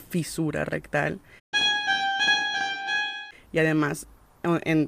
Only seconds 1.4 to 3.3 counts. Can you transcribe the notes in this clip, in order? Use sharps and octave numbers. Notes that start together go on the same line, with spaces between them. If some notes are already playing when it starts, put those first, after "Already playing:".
G#5
G5
G#5
G5
G#5